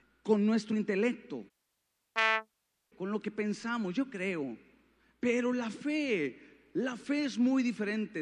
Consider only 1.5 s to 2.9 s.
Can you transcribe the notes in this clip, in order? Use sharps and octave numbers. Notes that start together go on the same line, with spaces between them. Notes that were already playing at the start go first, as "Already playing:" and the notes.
A3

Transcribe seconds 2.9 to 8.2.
con lo que pensamos. Yo creo. Pero la fe, la fe es muy diferente.